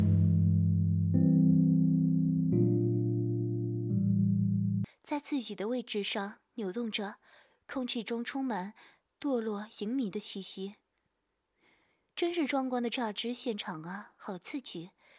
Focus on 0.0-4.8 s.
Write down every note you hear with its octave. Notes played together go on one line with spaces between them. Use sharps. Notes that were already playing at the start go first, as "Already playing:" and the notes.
Already playing: G2 E3 G#3
E3 G3 C4
A#2 F#3 A3 D4 F4
A2 E3 G3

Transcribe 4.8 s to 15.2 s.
在自己的位置上扭动着，空气中充满堕落淫靡的气息。真是壮观的榨汁现场啊，好刺激！